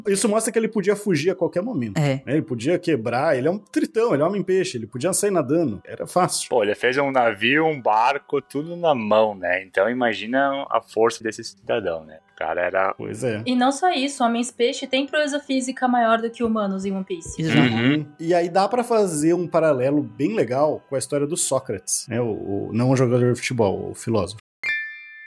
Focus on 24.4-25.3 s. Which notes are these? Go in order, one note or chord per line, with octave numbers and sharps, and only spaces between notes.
A6 C7 D7